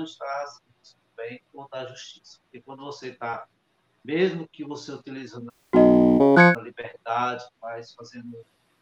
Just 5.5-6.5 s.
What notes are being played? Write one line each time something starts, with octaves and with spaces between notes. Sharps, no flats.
B1 F#4 D#5
C#3
F3 F#6 G#6 C#7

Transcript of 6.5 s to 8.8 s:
a liberdade, mas fazendo